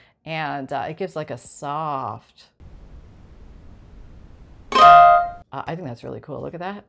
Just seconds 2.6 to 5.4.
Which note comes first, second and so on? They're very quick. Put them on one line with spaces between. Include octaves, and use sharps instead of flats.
C#5 C5 D#5 F5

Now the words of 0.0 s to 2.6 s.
and uh, it gives like a soft.